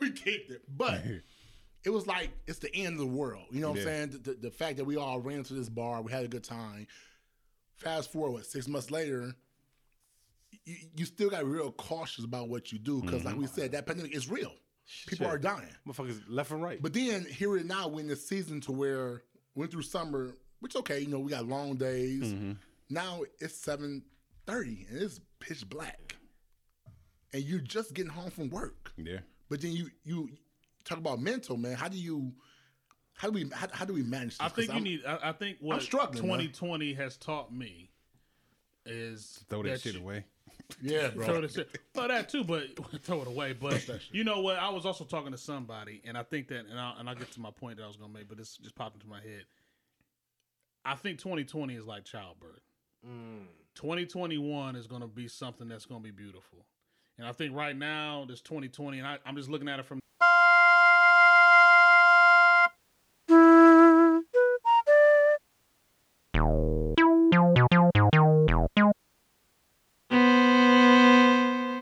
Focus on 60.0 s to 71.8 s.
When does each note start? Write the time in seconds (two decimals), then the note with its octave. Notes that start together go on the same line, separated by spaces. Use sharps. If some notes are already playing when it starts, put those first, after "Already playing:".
60.21 F5 C6
63.29 E4
64.34 B4
64.65 A#5
64.87 D5
66.34 D#1
66.98 E4
67.32 F3
67.56 B2
67.71 F3
67.95 G#2
68.13 D#3
68.48 E1
68.77 G#3
70.11 B3 C5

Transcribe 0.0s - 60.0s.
We kicked it. But it was like it's the end of the world. You know what Yeah. I'm saying? The, the, the fact that we all ran to this bar, we had a good time. Fast forward, what, six months later, you, you still got real cautious about what you do because, like we said, that pandemic is real. People are dying. Motherfuckers left and right. But then here it now, we're in the season to where went through summer, which okay, you know, we got long days. Mm-hmm. Now it's seven thirty and it's pitch black, and you're just getting home from work. yeah. But then you you talk about mental, man. How do you how do we how, how do we manage? This? I think you I'm- need. I, I think what struggling, man. 2020 has taught me is Throw that, that shit you- away. yeah, bro. Throw that shit. Well, that too, but throw it away. But you know what? I was also talking to somebody, and I think that, and I'll, and I'll get to my point that I was going to make, but this just popped into my head. I think 2020 is like childbirth. Mm. 2021 is going to be something that's going to be beautiful. And I think right now, this 2020, and I, I'm just looking at it from